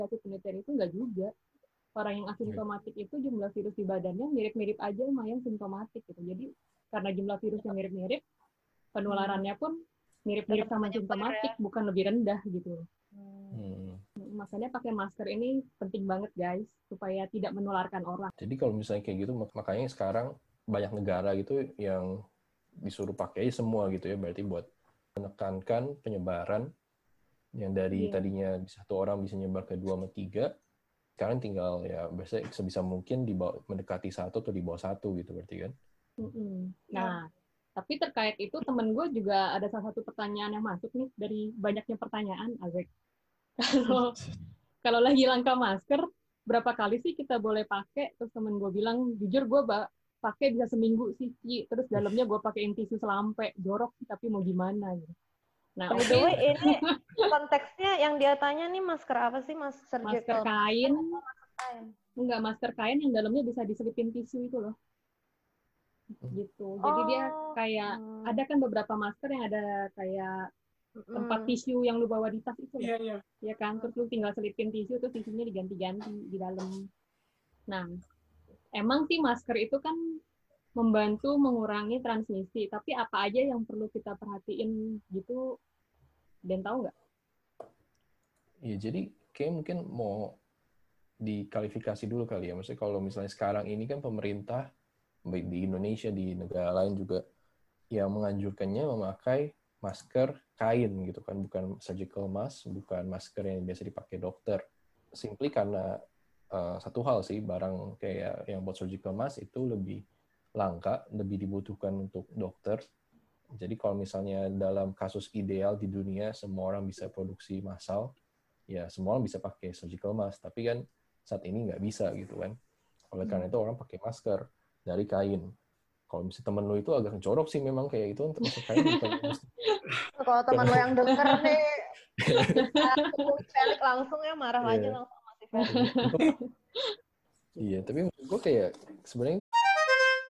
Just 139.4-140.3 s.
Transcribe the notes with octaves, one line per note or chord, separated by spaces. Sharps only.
A#5
G5
D#5
C5
C5